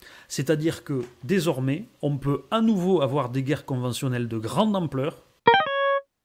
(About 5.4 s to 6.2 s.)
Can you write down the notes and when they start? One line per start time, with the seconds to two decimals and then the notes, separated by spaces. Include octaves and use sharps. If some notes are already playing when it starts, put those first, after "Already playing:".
5.47 A#4
5.54 G5
5.60 D#5
5.66 C#5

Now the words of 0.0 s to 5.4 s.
C'est-à-dire que désormais, on peut à nouveau avoir des guerres conventionnelles de grande ampleur,